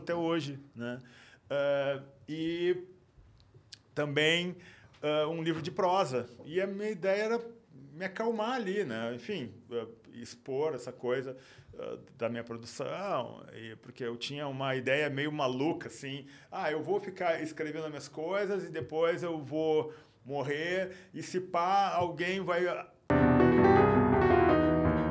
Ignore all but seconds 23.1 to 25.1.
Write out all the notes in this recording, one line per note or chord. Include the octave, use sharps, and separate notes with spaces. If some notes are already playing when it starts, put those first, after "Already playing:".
Already playing: E2 C3 D4
B2
E3 F#4
F#4
G2
G4
C2 G#4
B2
E2 G4
F#4
E2 F4
E4
E3 D#4
E3
D#2